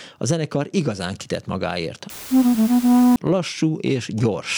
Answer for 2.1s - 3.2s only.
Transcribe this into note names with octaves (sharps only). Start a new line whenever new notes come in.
C4
B3
A3
B3
B3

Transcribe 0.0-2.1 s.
a zenekar igazán kitett magáért.